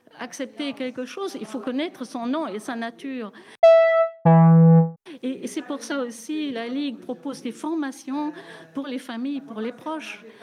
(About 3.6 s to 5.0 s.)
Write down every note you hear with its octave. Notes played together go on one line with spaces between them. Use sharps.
E5
E3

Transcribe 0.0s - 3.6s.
accepter quelque chose, il faut connaître son nom et sa nature.